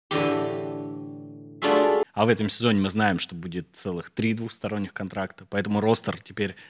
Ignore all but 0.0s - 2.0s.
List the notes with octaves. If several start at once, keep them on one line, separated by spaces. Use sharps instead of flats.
A2 D3 E3 G4
A3 D4 F4 F#4 G#4 E5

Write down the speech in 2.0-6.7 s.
А в этом сезоне мы знаем, что будет целых три двухсторонних контракта. Поэтому ростер теперь